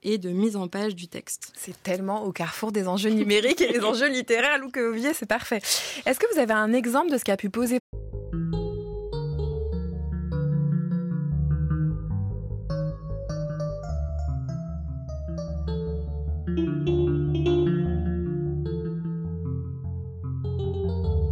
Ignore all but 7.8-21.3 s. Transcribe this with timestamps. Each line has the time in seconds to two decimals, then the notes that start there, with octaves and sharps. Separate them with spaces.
7.93 G#1
8.13 G#1
8.33 E3
8.53 G#1 G#4
8.73 G#1
8.93 G#1
9.13 D3 A#4
9.33 D2
9.39 G#4
9.43 A4
9.52 D2
9.72 F3 A#4
9.92 D2
10.12 F3
10.32 D3 B4
10.52 F3
10.72 F3
10.91 F3 B4
11.11 D3
11.31 D2
11.51 D#3
11.70 D#3
11.91 G#1
12.10 G2
12.30 G#1
12.50 G#1
12.70 D#3 C#5
12.90 G#1
13.10 G#1
13.29 D#3 D5
13.49 D#3
13.60 D5
13.69 G#1
13.83 F5
13.89 D2 E5
14.09 D2
14.19 F5
14.28 C3
14.49 E3 E5
14.69 D2
14.88 C3
15.08 D2 D#5
15.28 E3
15.38 D5
15.48 D2
15.67 E3 A4
15.87 D2
16.07 D2
16.28 D#2
16.47 F3
16.57 E4
16.67 D3
16.87 D#2 F4
17.07 D3
17.27 D#2
17.35 E4
17.46 D3 F4
17.66 F3
17.85 D#2
18.06 F3
18.26 D3
18.46 D#2
18.65 E3 A4
18.85 E3
19.05 E3
19.25 F2
19.45 C3
19.64 C3
19.84 F2
20.04 F2
20.24 C3
20.44 F2 G#4
20.59 G4
20.64 F2
20.74 G4
20.84 F2 A#4
21.04 D2 A4